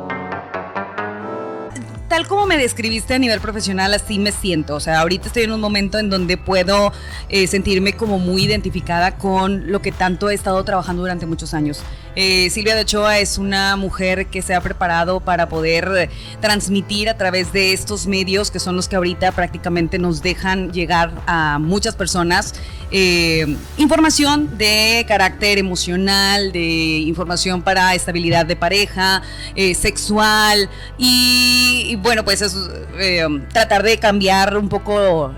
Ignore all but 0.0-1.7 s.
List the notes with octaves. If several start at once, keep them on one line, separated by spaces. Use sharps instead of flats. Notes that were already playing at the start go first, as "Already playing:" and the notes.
Already playing: F#2 D3 F#3
C3 C4
G2 G3
F#2 F#3
G2 G3
G#2 G#3
B2 G3 C4 E4 A4